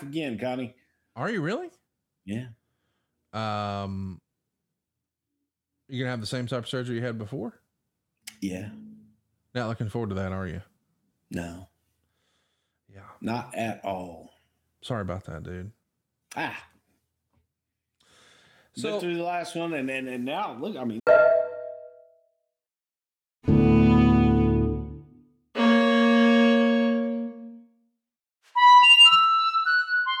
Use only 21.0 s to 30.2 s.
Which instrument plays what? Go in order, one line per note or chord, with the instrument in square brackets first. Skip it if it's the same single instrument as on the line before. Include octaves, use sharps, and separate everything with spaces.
[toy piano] B4 D#5 E5
[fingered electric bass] D2 A2 D3 [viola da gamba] B3
[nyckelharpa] A#3 C#5
[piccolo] B5
F7
E6
F#6
C6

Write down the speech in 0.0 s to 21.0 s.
again, Connie. Are you really? Yeah. Um, you gonna have the same type of surgery you had before? Yeah. Not looking forward to that, are you? No, Yeah. not at all. Sorry about that, dude. Ah. So- So through the last one, and and, and now look. I mean,